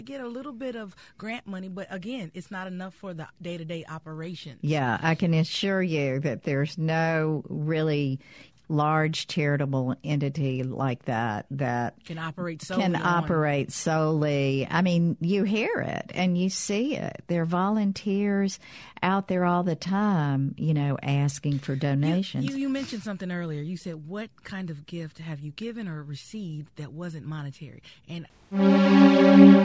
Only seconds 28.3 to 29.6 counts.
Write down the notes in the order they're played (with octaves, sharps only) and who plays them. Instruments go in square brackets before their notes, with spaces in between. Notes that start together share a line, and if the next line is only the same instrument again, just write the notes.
[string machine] G3 C#4